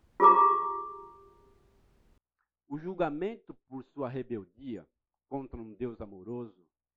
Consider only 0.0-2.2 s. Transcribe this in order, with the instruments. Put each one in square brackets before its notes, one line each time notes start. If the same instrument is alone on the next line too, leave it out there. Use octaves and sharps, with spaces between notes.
[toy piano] F4 G4 G#4 A#5 D6